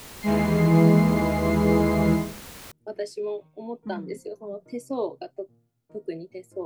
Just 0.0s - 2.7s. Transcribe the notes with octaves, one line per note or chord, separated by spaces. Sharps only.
D#2 E3 G#3 C7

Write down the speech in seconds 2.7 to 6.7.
私も思ったんですよ、その手相がと特に手相。